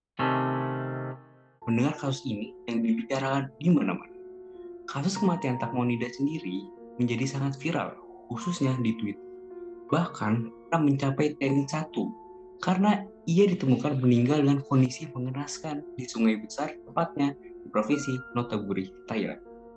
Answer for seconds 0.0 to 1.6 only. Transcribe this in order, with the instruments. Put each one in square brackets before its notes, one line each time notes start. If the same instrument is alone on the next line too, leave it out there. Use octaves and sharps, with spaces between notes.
[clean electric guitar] C3 D#3 A3 C#4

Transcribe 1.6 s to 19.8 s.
mendengar kasus ini yang dibicarakan di mana-mana. Kasus kematian Tangmo Nida sendiri menjadi sangat viral, khususnya di Twitter. Bahkan pernah mencapai trending satu karena ia ditemukan meninggal dengan kondisi mengenaskan di sungai besar, tepatnya di Provinsi Notaburi, Thailand.